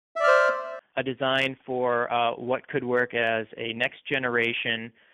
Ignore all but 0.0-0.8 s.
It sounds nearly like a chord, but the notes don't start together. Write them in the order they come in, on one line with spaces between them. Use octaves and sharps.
E5 D5 F6 C5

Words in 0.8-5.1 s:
a design for uh, what could work as a next generation